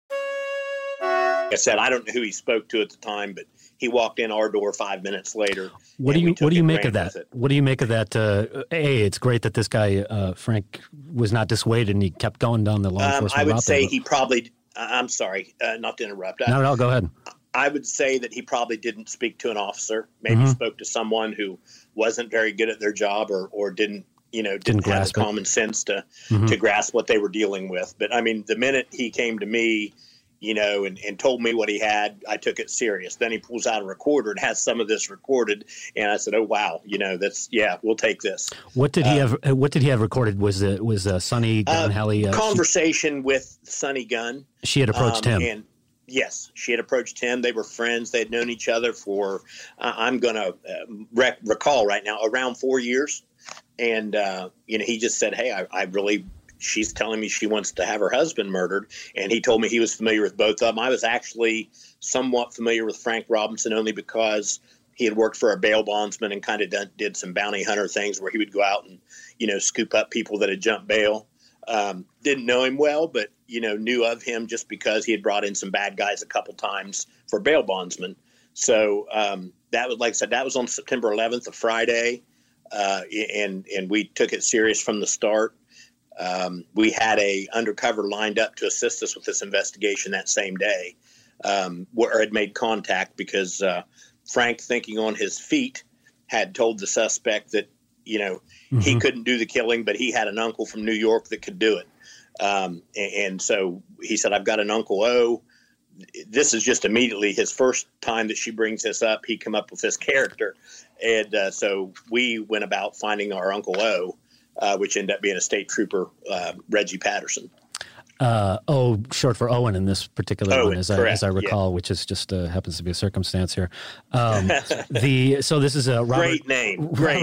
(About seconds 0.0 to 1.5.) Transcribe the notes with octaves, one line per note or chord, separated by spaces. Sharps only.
C#5
C#4 F#4 E5